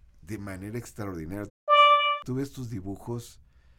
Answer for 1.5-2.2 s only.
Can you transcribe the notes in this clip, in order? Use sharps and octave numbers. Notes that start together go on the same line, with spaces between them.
D5